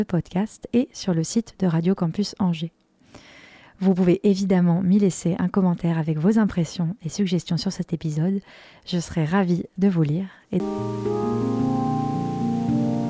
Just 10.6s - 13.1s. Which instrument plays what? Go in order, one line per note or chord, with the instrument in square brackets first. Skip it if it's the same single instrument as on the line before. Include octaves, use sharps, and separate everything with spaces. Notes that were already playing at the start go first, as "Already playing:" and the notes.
Already playing: [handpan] G#3 D#4 G4
A#2
G#3 F4 G#4
A#3
A#2
C4
D3 C4
D3
F3
A#3
C3 A#3 D4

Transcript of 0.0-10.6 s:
podcast et sur le site de Radio Campus Angers. Vous pouvez évidemment m'y laisser un commentaire avec vos impressions et suggestions sur cet épisode. Je serai ravie de vous lire et